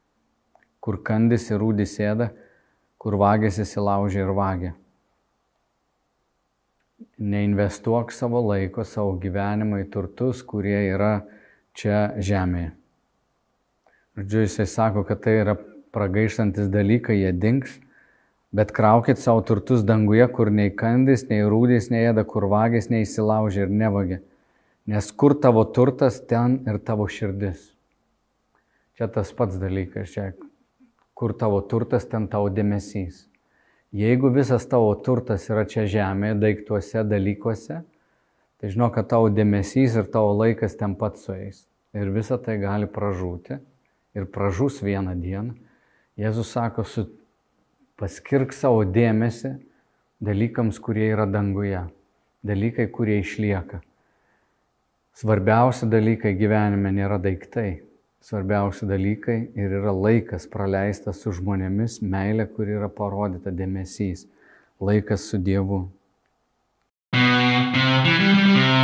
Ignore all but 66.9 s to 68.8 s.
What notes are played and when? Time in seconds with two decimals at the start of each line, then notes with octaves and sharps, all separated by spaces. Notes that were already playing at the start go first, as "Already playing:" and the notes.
67.14 B2
67.74 C3
68.05 E3
68.20 G3
68.34 G3
68.45 G3
68.55 C3